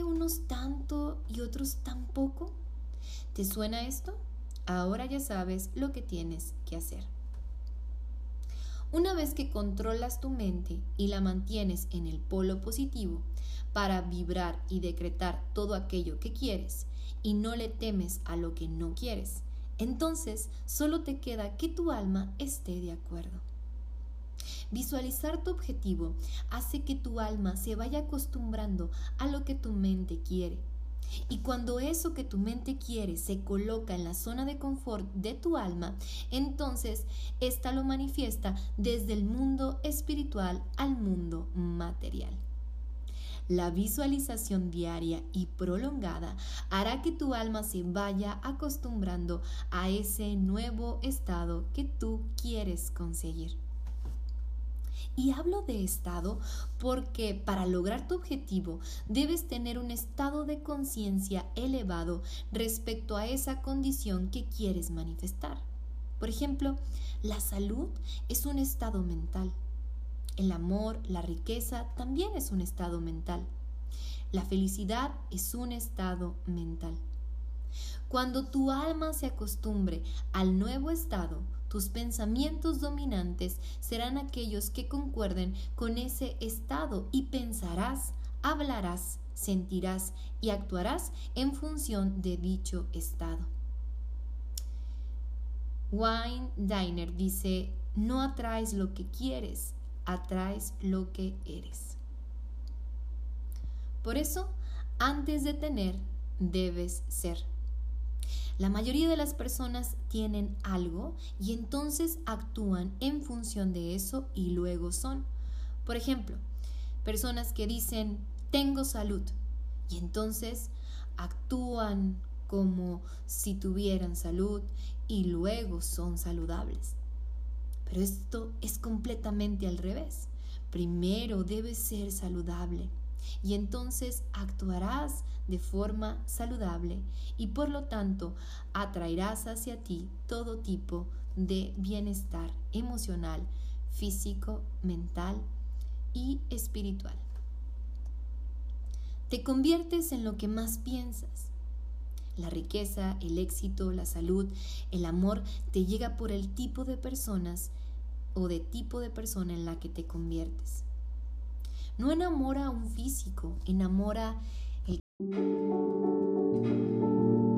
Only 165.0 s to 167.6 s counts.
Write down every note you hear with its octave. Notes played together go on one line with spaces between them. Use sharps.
G3
D4 F#4 A4
G3
D4 F#4 A4
G3
D4 F#4 A4
G3
D4 F#4 A4
A#2
G3 D4 A4
A#2
G3 D4 A4
A#2
G3 D4 A4